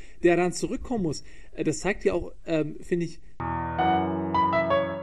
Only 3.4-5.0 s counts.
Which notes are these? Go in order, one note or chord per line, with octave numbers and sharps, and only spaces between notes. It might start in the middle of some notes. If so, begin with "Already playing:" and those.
Already playing: E2 B2
F#2 E3 F#5
B5
E5
C#5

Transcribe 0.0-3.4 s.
der dann zurückkommen muss. Äh, das zeigt ja auch, ähm, finde ich,